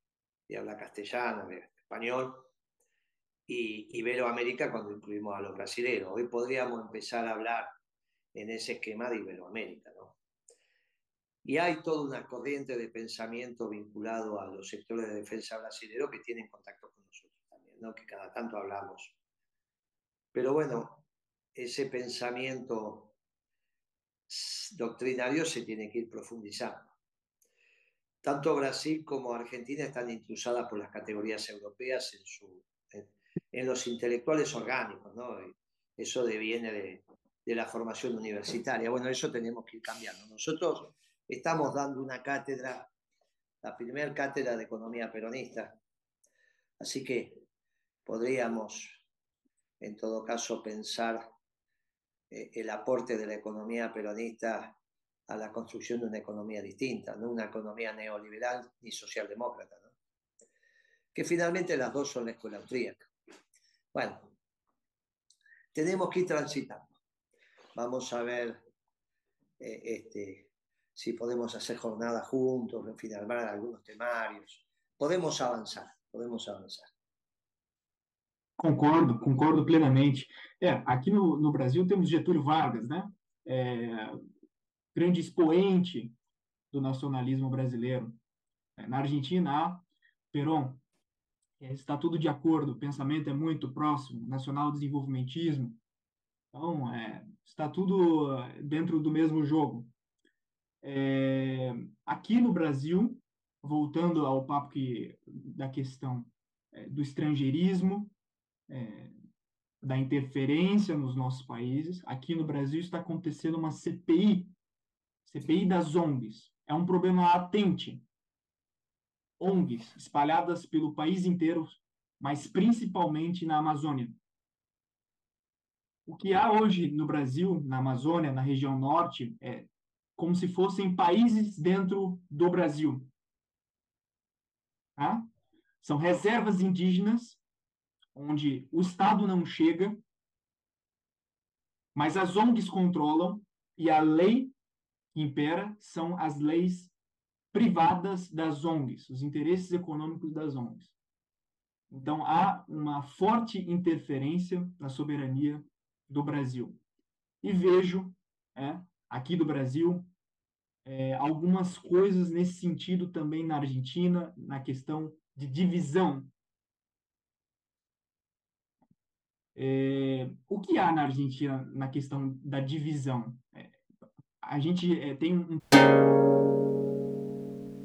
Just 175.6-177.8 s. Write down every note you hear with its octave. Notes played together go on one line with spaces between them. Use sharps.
C#3 G3 A#3 C#4 D#4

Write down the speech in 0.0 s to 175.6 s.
y habla castellano, español, y Iberoamérica cuando incluimos a los brasileños. Hoy podríamos empezar a hablar en ese esquema de Iberoamérica, ¿no? Y hay toda una corriente de pensamiento vinculado a los sectores de defensa brasileños que tienen contacto con nosotros también, ¿no? Que cada tanto hablamos. Pero bueno, ese pensamiento doctrinario se tiene que ir profundizando. Tanto Brasil como Argentina están intrusadas por las categorías europeas en, su, en, los intelectuales orgánicos, ¿no? Eso deviene de, de la formación universitaria. Bueno, eso tenemos que ir cambiando. Nosotros estamos dando una cátedra, la primera cátedra de economía peronista, así que podríamos, en todo caso, pensar eh, el aporte de la economía peronista a la construcción de una economía distinta, no una economía neoliberal ni socialdemócrata, ¿no? que finalmente las dos son la escuela austríaca. Bueno, tenemos que ir transitando. Vamos a ver eh, este, si podemos hacer jornadas juntos, en fin, armar algunos temarios. Podemos avanzar, podemos avanzar. Concordo, concordo plenamente. É, aqui no, no Brasil temos Getúlio Vargas, né? É, grande expoente do nacionalismo brasileiro. É, na Argentina, há Perón, é, está tudo de acordo, o pensamento é muito próximo, nacional desenvolvimentismo, então é, está tudo é, dentro do mesmo jogo. É, aqui no Brasil, voltando ao papo que, da questão é, do estrangeirismo, da interferência nos nossos países, aqui no Brasil está acontecendo uma CPI CPI das ONGs é um problema latente. ONGs espalhadas pelo país inteiro mas principalmente na Amazônia. O que há hoje no Brasil, na Amazônia, na região norte, é como se fossem países dentro do Brasil. Tá? São reservas indígenas, onde o Estado não chega, mas as ONGs controlam e a lei que impera são as leis privadas das ONGs, os interesses econômicos das ONGs. Então, há uma forte interferência na soberania do Brasil. E vejo, é, aqui do Brasil, é, algumas coisas nesse sentido também na Argentina, na questão de divisão. É, o que há na Argentina na questão da divisão? É, a gente é, tem um